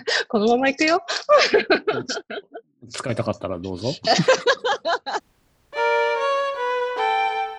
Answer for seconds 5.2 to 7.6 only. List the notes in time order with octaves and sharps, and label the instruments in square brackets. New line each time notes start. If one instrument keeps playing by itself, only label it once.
[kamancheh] A#4 D5
C#5
B4
A4 G5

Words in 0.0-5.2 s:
このまま行くよ？使いたかったらどうぞ。